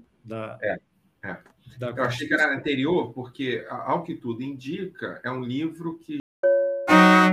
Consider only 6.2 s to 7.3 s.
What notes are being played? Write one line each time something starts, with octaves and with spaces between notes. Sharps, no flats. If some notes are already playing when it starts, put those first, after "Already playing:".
F4 C#5
F#3 D#4 F#4 C5 G5